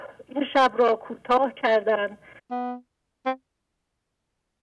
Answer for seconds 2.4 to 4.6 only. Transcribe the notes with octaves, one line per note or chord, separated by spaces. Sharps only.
B3
C4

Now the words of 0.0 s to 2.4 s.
این شب را کوتاه کردند